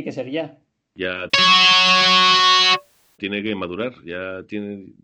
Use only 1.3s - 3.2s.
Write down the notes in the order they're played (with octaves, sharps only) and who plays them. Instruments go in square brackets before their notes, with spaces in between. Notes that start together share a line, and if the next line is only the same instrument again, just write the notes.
[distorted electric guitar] F#4 C#5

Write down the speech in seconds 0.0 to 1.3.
que ser ya. Ya